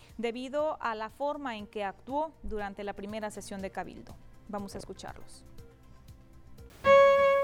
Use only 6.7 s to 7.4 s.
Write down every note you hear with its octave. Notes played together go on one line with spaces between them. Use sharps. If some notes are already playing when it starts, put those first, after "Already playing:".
C#5